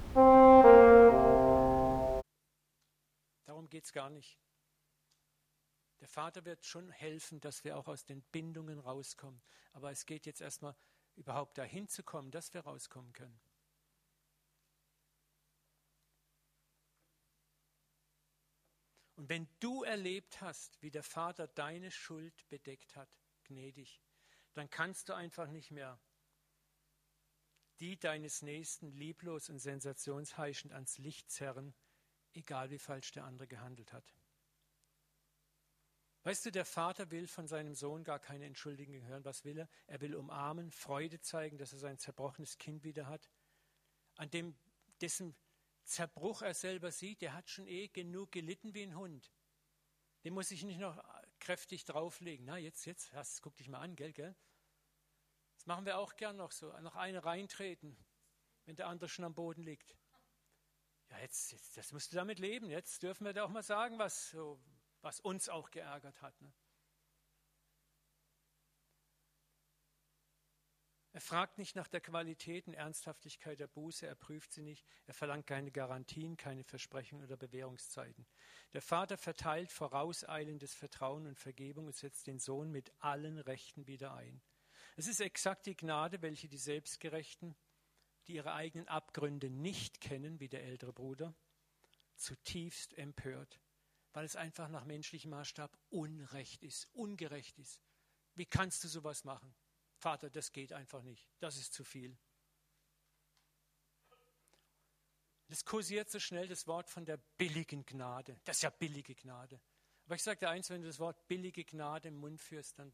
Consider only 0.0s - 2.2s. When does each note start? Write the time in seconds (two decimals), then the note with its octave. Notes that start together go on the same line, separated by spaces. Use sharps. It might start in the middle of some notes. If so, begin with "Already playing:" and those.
0.17 C4
0.64 A#3
1.11 C3